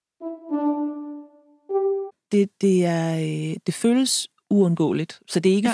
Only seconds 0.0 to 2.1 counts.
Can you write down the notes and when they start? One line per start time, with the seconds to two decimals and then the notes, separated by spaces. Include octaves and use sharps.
0.21 E4
0.51 D4
1.70 G4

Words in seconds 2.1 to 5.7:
det, det, er, øh, det føles uundgåeligt. Så det er ikke ja.